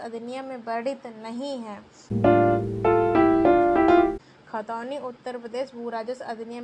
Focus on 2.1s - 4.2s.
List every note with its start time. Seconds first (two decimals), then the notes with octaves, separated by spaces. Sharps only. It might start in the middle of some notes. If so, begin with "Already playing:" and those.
Already playing: A2 G3 A#3
2.24 D4 F4
2.84 F4 A4
3.15 E4 G4
3.45 D4 F4
3.75 E4 G4
3.88 F4
3.97 G4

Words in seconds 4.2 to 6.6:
खतौनी उत्तर प्रदेश भू राजस्व अधिनियम